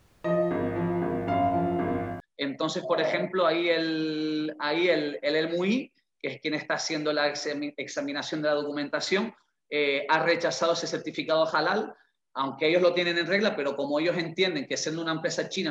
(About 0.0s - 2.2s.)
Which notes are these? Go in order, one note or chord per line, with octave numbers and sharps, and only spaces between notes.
F3 D#5
G#1
F3
G#1
F#2 F5
F3
G#1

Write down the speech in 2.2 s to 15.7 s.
Entonces, por ejemplo, ahí el, ahí el, el MUI, que es quien está haciendo la examinación de la documentación, eh, ha rechazado ese certificado halal, aunque ellos lo tienen en regla, pero como ellos entienden que siendo una empresa china